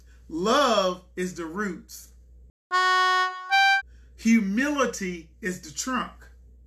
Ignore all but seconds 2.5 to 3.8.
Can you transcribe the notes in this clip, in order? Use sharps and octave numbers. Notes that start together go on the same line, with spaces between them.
F#4
G5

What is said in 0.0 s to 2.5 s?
love is the roots,